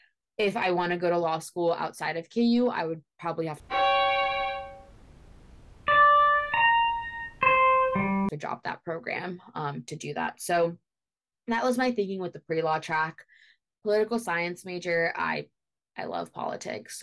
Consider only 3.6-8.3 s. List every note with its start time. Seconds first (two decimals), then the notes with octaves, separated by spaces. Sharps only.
3.71 C#5 G5
5.88 D5
6.54 A#5
7.43 C5
7.95 G3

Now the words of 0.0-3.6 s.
if I want to go to law school outside of KU, I would probably have